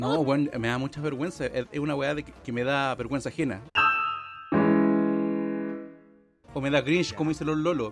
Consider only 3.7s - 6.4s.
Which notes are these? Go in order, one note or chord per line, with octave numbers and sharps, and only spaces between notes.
D#6 E6 G6 E7 F7
E3 G#3 C#4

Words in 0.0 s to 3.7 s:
No, bueno, me da mucha vergüenza. Es es una weá de que, que me da vergüenza ajena.